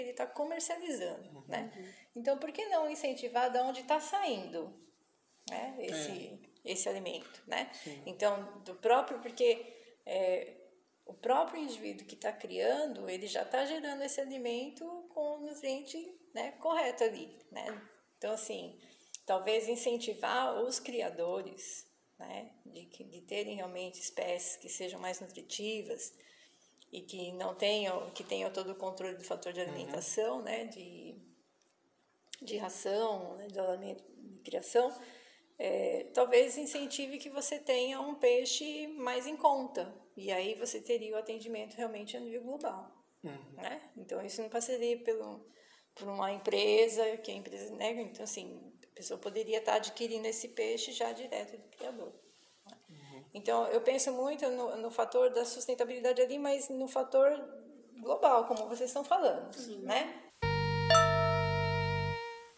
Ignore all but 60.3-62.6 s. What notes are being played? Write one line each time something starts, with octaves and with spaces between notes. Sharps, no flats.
G1 A#4
E5 E6